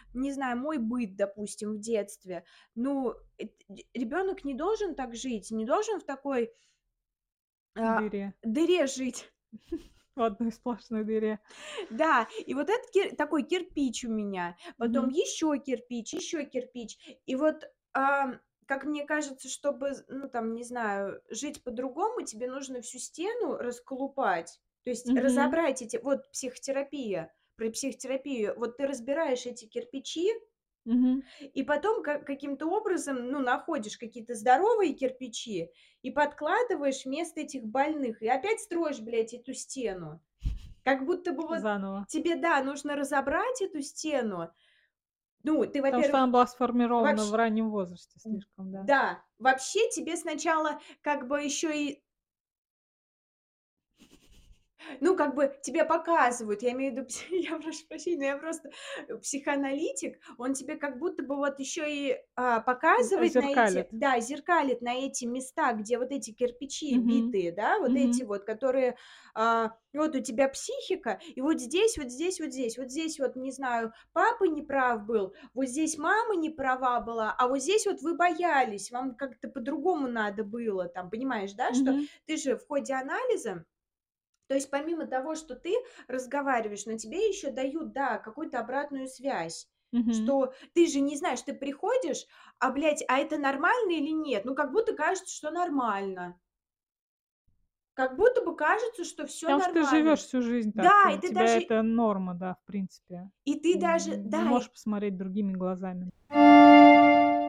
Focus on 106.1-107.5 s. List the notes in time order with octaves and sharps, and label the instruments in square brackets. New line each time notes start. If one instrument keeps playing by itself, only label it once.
[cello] D4 F5